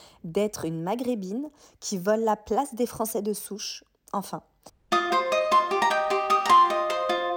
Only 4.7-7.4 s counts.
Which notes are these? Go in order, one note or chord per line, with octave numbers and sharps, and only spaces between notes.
F4 D#6
C5 C6
D#5 D#6
F4 C6
G4
A#5
D#5 G5
G4 C6
G4 D#6
A#5
F4 C6
D#5
C5 C6
F4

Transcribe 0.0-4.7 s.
d'être une maghrébine qui vole la place des Français de souche, enfin,